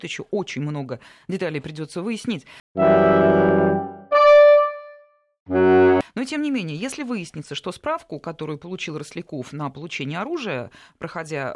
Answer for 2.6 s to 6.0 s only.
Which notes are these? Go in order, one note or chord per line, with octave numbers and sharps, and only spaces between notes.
F#2 E3 G3 E5
D5
F#2 F#3